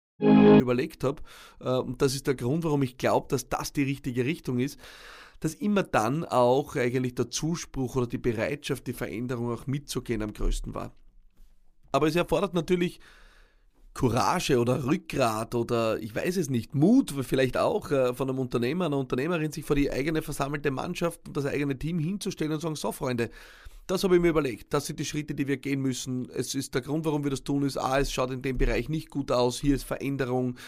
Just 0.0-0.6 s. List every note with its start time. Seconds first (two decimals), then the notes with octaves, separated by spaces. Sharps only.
0.19 D#3 G#3 C4 G#4 G#5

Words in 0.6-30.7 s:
überlegt habe äh, und das ist der Grund, warum ich glaube, dass das die richtige Richtung ist, dass immer dann auch eigentlich der Zuspruch oder die Bereitschaft, die Veränderung auch mitzugehen am größten war. Aber es erfordert natürlich Courage oder Rückgrat oder ich weiß es nicht, Mut vielleicht auch äh, von einem Unternehmer, einer Unternehmerin, sich vor die eigene versammelte Mannschaft und das eigene Team hinzustellen und sagen, so Freunde, das habe ich mir überlegt. Das sind die Schritte, die wir gehen müssen. Es ist der Grund, warum wir das tun, ist, A, es schaut in dem Bereich nicht gut aus, hier ist Veränderung,